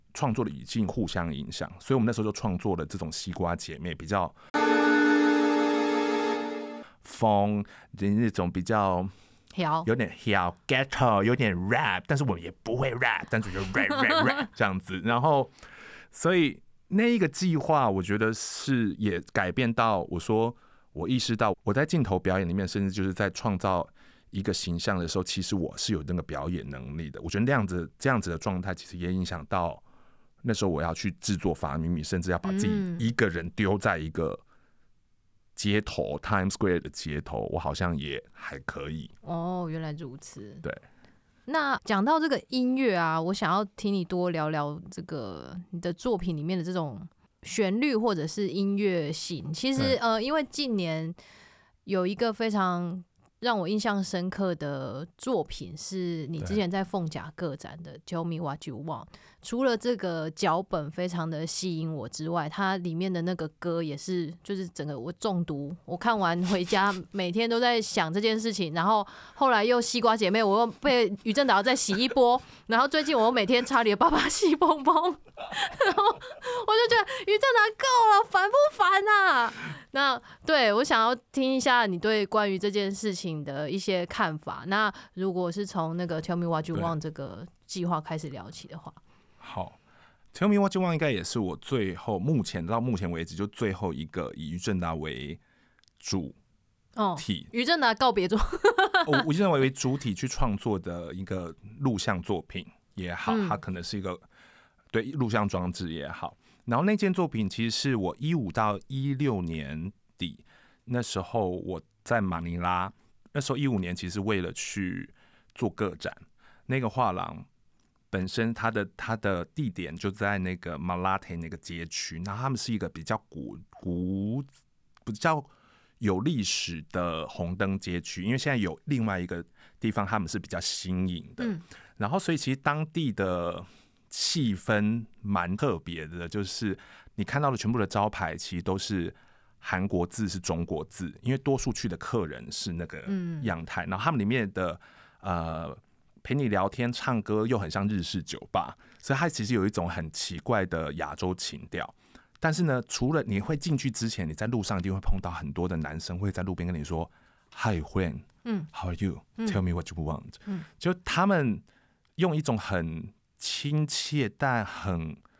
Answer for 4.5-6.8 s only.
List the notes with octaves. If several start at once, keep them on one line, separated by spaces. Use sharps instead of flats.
A#3 D4 G#4 A4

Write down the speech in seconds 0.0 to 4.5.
创作的语境互相影响，所以我们那时候就创作了这种西瓜姐妹，比较